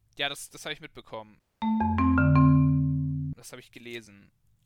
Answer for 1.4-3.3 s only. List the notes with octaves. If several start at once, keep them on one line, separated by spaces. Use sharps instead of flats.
A3
F2
C4
D3
C4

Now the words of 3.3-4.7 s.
Das habe ich gelesen.